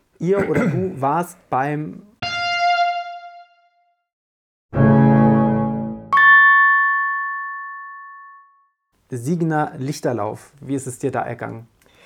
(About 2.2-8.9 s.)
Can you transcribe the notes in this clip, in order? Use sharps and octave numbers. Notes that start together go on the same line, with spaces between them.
F5
A1 C#3
C#6 A6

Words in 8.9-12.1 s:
Siegner Lichterlauf. Wie ist es dir da ergangen?